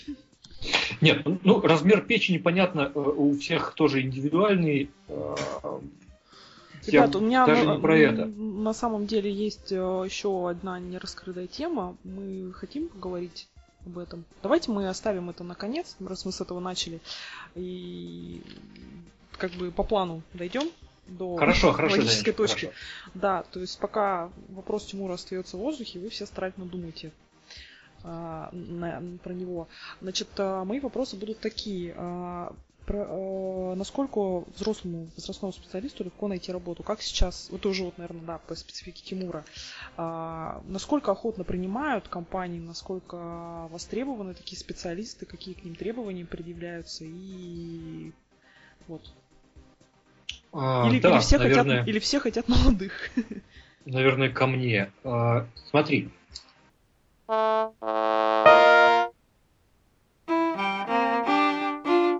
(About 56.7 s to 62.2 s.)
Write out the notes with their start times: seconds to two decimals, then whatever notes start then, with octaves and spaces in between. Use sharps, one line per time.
57.30 A3
57.84 A2
58.46 F4 A#4 D#5
60.28 E4
60.57 G3 G5
60.87 A#3 C4
61.24 D4 G4
61.85 D4 F4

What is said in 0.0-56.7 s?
Нет, ну размер печени, понятно, э, у всех тоже индивидуальный. Э, Ребят, у меня даже на, не про это. на самом деле есть э, еще одна нераскрытая тема. Мы хотим поговорить об этом. Давайте мы оставим это на конец, раз мы с этого начали. И как бы по плану дойдем до хорошо, хорошо, логической точки. Хорошо. Да, то есть пока вопрос Тимура остается в воздухе, вы все старательно думаете на, про него. Значит, а, мои вопросы будут такие. А, про, насколько взрослому возрастному специалисту легко найти работу? Как сейчас, вот уже вот, наверное, да, по специфике Тимура, насколько охотно принимают компании, насколько востребованы такие специалисты, какие к ним требования предъявляются и вот. А, или, да, или, все наверное, хотят, или все хотят молодых. Наверное, ко мне. А, смотри,